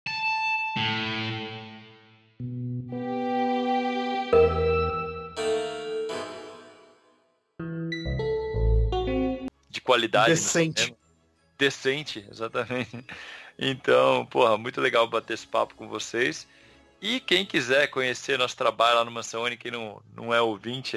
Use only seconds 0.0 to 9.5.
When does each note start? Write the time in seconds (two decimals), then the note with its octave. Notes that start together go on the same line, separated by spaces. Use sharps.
0.07 A5
0.77 A2
2.40 B2
2.92 B3 G4
4.33 E2 A#4 E6
5.37 D#3 A3 A#3
6.09 G#2 B2 E3
7.60 E3
7.92 B6
8.05 C2
8.19 A4
8.54 A1
8.92 F#4
9.07 C4